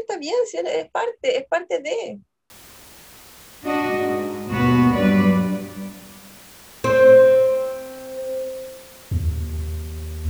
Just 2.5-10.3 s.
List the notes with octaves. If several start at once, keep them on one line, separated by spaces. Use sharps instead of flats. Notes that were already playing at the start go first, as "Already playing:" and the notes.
D4 F#4 D#5
G#2
D#2 G#2 B2 B3 F#4
G2 F#3 G3 B4 D5
C4 C5
D#2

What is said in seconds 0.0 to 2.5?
está bien, es parte, es parte de,